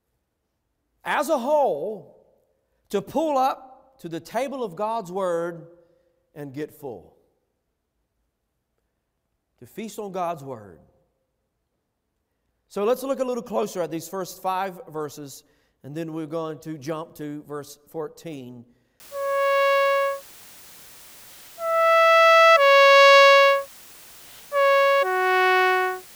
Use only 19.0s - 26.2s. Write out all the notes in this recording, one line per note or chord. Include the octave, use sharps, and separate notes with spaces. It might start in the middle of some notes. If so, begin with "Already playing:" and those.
C#5
E5
C#5
C#5
F#4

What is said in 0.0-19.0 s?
as a whole to pull up to the table of God's Word and get full. To feast on God's Word. So let's look a little closer at these first five verses, and then we're going to jump to verse 14